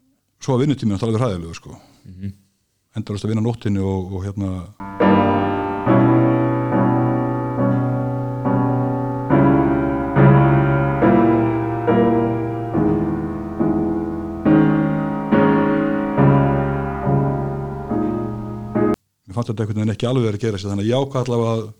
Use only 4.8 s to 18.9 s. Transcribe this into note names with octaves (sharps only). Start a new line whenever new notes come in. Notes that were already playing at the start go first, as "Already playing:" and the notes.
Already playing: G2
G2 G3 A#3 D#4
B2 G3 C#4 E4
B2 G3 C#4 E4
B2 G3 C#4
B2 G3 C#4
C#2 C#3 G3 C#4 E4
C#2 C#3 G3 C#4 E4
A#2 G3 A#3 E4 A#4
A#2 G3 A#3 E4 A#4
E2 D#3 G#3
E2 D#3 G#3
G#2 D#3 G#3 C#4
G#2 D#3 G#3 C#4
C#2 C#3 G3
C#2 C#3 G3
A#2 G#3 D#4 G#4
A#2 G#3 D#4 G#4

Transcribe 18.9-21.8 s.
mér fannst þetta einhvern veginn ekki alveg verið að gera sér. Þannig að ég allavega að